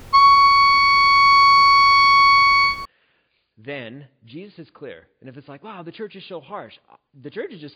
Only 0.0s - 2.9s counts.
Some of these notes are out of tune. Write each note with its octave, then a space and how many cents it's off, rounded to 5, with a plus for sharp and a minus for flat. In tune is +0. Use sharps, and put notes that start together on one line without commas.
C#6 +10